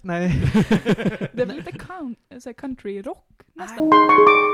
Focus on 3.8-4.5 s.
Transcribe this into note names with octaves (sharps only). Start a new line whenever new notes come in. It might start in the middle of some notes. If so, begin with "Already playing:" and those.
Already playing: D#4
G#4 C6
C#6
G#4
D6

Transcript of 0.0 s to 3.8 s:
Nej. Det är väl lite coun- så här country rock nästan.